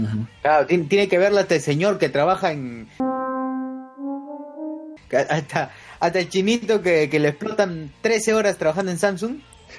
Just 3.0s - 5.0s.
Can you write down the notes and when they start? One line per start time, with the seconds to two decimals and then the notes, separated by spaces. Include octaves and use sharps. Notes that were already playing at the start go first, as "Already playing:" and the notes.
Already playing: C4
3.97 C#4
4.26 D4
4.55 D#4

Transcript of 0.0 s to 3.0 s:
claro. Tiene, tiene que verla hasta el señor que trabaja en.